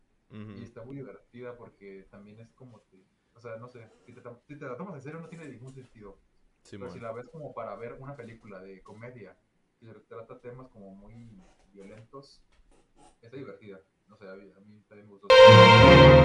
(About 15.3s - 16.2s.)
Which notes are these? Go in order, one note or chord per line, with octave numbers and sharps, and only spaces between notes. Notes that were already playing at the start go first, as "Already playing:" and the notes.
Already playing: A#4 C5
A2 F#3
D#2 C#3 F3